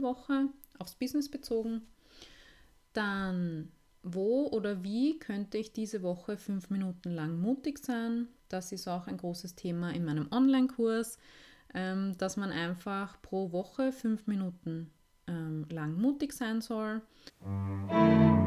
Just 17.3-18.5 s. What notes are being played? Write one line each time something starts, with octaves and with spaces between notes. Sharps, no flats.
G2
F#2 D#3 A3 E4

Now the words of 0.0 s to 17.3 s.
Woche aufs Business bezogen? Dann wo oder wie könnte ich diese Woche fünf Minuten lang mutig sein? Das ist auch ein großes Thema in meinem Online-Kurs, ähm, dass man einfach pro Woche fünf Minuten ähm, lang mutig sein soll.